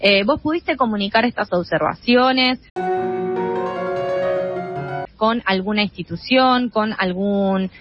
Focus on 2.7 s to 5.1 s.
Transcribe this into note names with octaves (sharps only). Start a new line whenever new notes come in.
F#3 F#4
A#2
F#3
F#3 A#4
F#3 C5
C#5
F#3 F5
F5
C3 C#5
C#5
F#3
D#5
F#3 F5
F#3 F5
C#3 F5
F#5